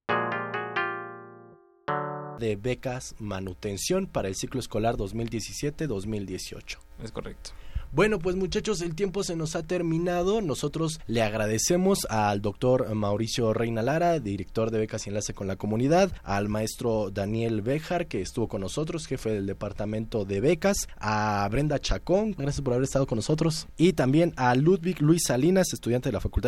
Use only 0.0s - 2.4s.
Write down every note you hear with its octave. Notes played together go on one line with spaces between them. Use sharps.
A#2 F3 G#3 F#4 G#4
F4 G4
F#4 G#4
F4 G4
D3 F#3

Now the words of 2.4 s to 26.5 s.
de becas manutención para el ciclo escolar 2017-2018. Es correcto. Bueno, pues muchachos, el tiempo se nos ha terminado. Nosotros le agradecemos al doctor Mauricio Reina Lara, director de becas y enlace con la comunidad, al maestro Daniel Bejar, que estuvo con nosotros, jefe del departamento de becas, a Brenda Chacón, gracias por haber estado con nosotros, y también a Ludwig Luis Salinas, estudiante de la Facultad